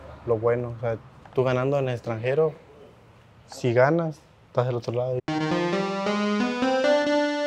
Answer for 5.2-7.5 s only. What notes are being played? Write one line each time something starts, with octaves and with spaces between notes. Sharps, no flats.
D#3
D#3
F3
G3
G#3
B3
C4
D4
D4